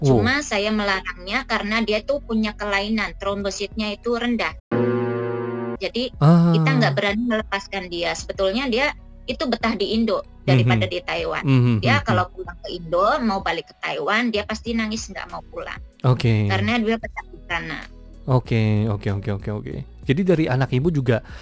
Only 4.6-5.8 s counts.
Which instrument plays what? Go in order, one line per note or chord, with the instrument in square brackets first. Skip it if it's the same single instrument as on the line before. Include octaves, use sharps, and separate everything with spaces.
[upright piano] A#2 F#3 B3